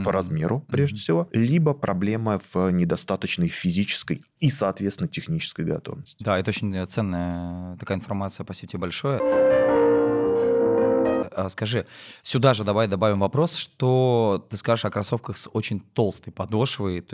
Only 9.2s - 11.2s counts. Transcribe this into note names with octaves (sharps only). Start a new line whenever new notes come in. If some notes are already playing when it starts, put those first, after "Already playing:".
Already playing: D4 C5
C2 C5
A#2 D5
D4 A#4
A#2
A#2
G3
C4
A2
C4
A2
D#5